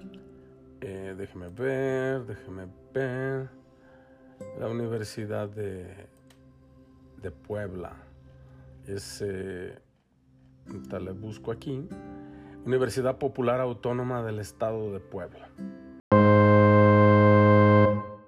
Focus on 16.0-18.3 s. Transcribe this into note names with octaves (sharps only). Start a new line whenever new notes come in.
G#2 C5